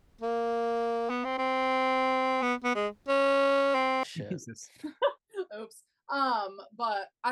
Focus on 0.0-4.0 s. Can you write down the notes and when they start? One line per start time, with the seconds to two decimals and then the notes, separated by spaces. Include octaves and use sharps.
0.21 A#3
1.10 B3
1.25 C4
1.39 C4
2.43 B3
2.64 B3
2.76 G#3
3.08 C#4
3.75 C4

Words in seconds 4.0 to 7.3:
shit. Oops. Um, but I